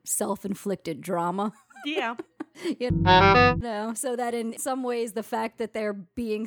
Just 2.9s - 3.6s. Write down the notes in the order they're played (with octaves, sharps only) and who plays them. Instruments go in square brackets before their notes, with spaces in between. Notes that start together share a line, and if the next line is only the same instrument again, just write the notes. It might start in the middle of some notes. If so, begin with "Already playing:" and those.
Already playing: [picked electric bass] G1 F#2 E3
[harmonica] F#3
G3
B3